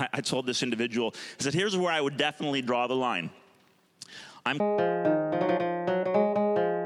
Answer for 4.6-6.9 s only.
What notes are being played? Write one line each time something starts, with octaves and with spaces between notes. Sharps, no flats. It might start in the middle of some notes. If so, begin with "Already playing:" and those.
Already playing: G#3
F3
D#3
F3
F#3
F3
F3
F#3
F#3
G#3
G#3
F3